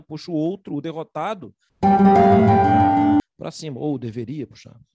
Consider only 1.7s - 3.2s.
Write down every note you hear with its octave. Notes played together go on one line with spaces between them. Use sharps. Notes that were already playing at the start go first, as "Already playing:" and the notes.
G3 G5
G3
D#5
A2 F5
A2
A2 G5
D4
A2
D4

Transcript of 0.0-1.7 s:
Puxa o outro, o derrotado,